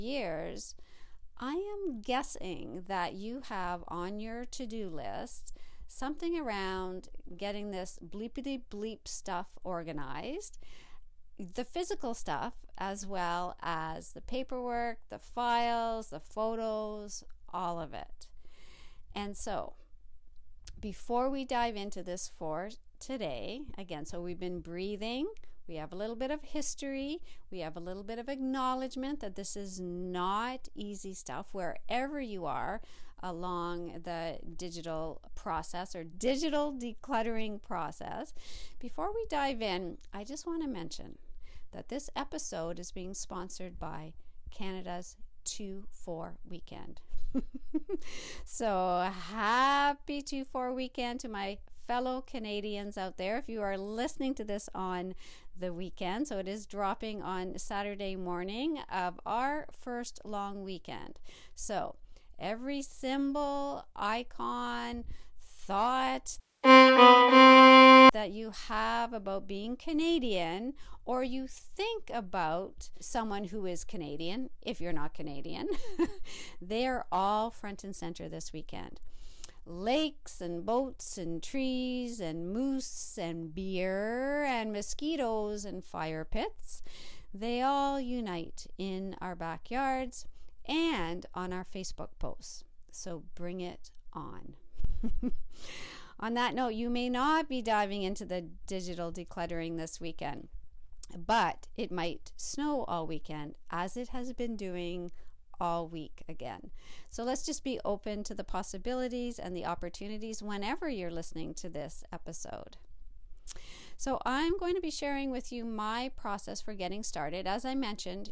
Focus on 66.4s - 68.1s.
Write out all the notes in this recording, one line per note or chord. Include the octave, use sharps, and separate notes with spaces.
C4
B3
C4